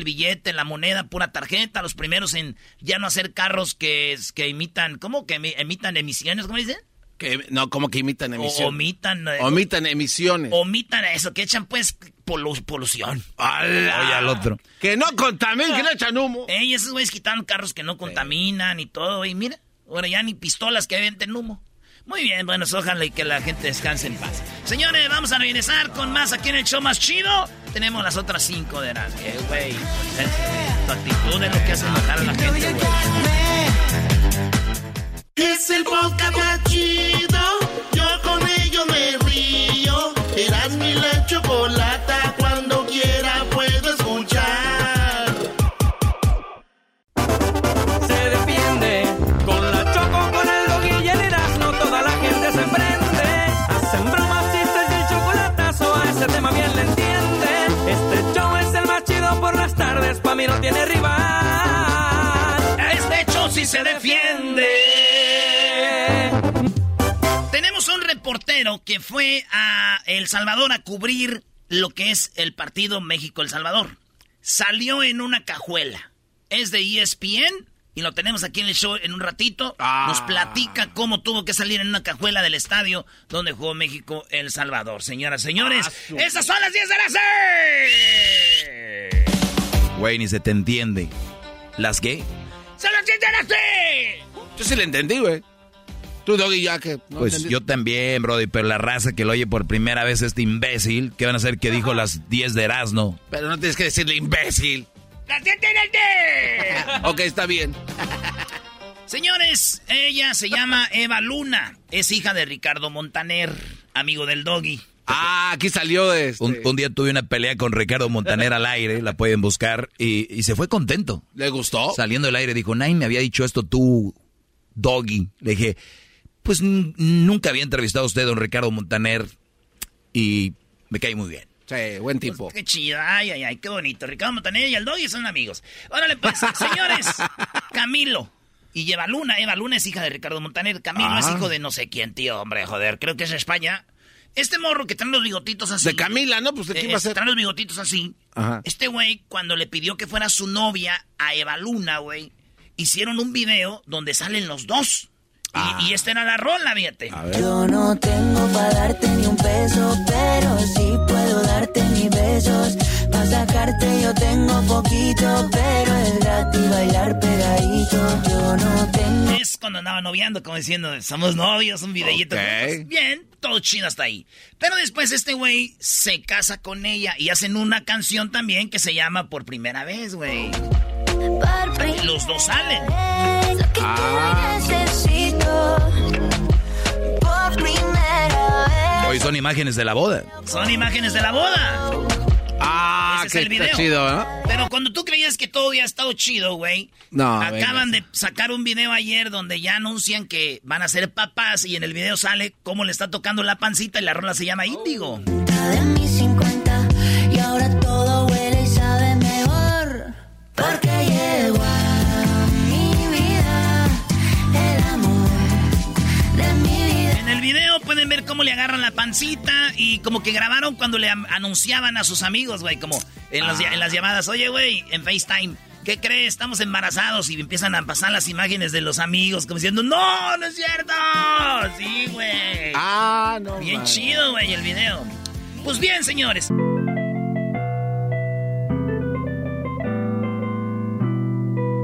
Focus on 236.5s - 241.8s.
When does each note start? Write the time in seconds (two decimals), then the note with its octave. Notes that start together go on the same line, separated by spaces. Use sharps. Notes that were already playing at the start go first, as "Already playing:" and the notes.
Already playing: C3 F3 A3
236.59 B4
236.77 C5
236.88 F5
236.97 E5
237.15 F5
237.36 E5
237.53 B1 B2 B3 F5
238.12 E5
238.69 E2 C3 G3 B3
238.88 A4
239.01 B4
239.15 C5
239.27 D5
239.45 D5
239.65 C5
239.80 E5
239.84 A2 G3 B3 D5
240.23 C5
240.42 C5
241.00 B2 G3 B3 E4
241.57 B4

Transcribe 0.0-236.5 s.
billete, la moneda, pura tarjeta, los primeros en ya no hacer carros que, que imitan, ¿cómo? Que emi- emitan emisiones, ¿cómo dicen? Que, no, como que imitan O, emisiones. omitan, eh, Omitan emisiones. omitan eso, que echan pues polu- polución. ¡Ala! Oye al otro. Que no contaminen, que no echan humo. Ey, esos güeyes quitaron carros que no contaminan y todo, y mira, ahora ya ni pistolas que venden humo. Muy bien, bueno, ojalá y que la gente descanse en paz. Señores, vamos a regresar con más aquí en el show más chido. Tenemos las otras cinco de las que, güey. Tu actitud es lo que hace enojar a la gente, güey. Es el podcast más chido. Yo con ello me río. Eras mi la chocolata. Cuando quiera puedo escuchar. Se defiende con la choco, con el doggy y el Erasmo, toda la gente se prende. Hacen bromas, chistes y el chocolatazo, a ese tema bien le entiende. Este show es el más chido por las tardes, pa' mí no tiene rival. Sí se defiende. Tenemos un reportero que fue a El Salvador a cubrir lo que es el partido México-El Salvador. Salió en una cajuela. Es de ESPN y lo tenemos aquí en el show en un ratito. Nos platica cómo tuvo que salir en una cajuela del estadio donde jugó México-El Salvador. Señoras, señores, esas son las 10 de la seis. Güey, ni se te entiende. ¿Las qué? ¡Son las 10 de la seis! Yo sí le entendí, güey. Tú, Doggy, ya que... no Pues entendí. yo también, Brody, pero la raza que lo oye por primera vez este imbécil, ¿qué van a hacer que dijo las 10 de Erasmo? Pero no tienes que decirle imbécil. ¡Las 10 de la seis! ok, está bien. Señores, ella se llama Eva Luna. Es hija de Ricardo Montaner, amigo del doggy. Ah, aquí salió de este. Un, un día tuve una pelea con Ricardo Montaner al aire, la pueden buscar, y, y se fue contento. ¿Le gustó? Saliendo del aire dijo, Nay, me había dicho esto tú, Doggy. Le dije, pues nunca había entrevistado a usted, don Ricardo Montaner, y me cae muy bien. Sí, buen tipo. Pues, qué chido, ay, ay, ay, qué bonito. Ricardo Montaner y el doggy son amigos. Órale, pues, señores, Camilo. Y Eva Luna, Eva Luna es hija de Ricardo Montaner. Camilo Ah. es hijo de no sé quién, tío, hombre, joder, creo que es España. Este morro que trae los bigotitos así. De Camila, ¿no? Pues de quién Eh, va a ser. trae los bigotitos así. Ajá. Este güey, cuando le pidió que fuera su novia a Eva Luna, güey, hicieron un video donde salen los dos. Y, Ah. y esta era la rola, fíjate. Yo no tengo para darte ni un peso, pero sí puedo darte mis besos. Para sacarte yo tengo poquito, pero es gratis bailar pegadito. Yo no tengo. Es cuando andaba noviando, como diciendo, somos novios, un videíto. Ok. Pues, bien, todo chido hasta ahí. Pero después este güey se casa con ella y hacen una canción también que se llama Por Primera Vez, güey. Los dos salen. Ah. te necesito. Por primera vez. Hoy son imágenes de la boda. Son imágenes de la boda. Ah, Ese es qué el video. está chido, ¿no? Pero cuando tú creías que todo había estado chido, güey. No, Acaban venga. de sacar un video ayer donde ya anuncian que van a ser papás y en el video sale cómo le está tocando la pancita y la rola se llama Índigo. de mis 50 y ahora todo huele y sabe mejor porque ver cómo le agarran la pancita y como que grabaron cuando le anunciaban a sus amigos, güey, como en, los- en las llamadas, oye, güey, en FaceTime. ¿Qué crees? Estamos embarazados y empiezan a pasar las imágenes de los amigos como diciendo, no, no es cierto. Sí, güey. Ah, no. Bien man. chido, güey, el video. Pues bien, señores,